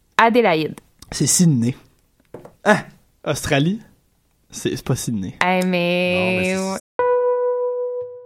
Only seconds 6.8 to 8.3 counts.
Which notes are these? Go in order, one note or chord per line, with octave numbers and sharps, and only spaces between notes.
B4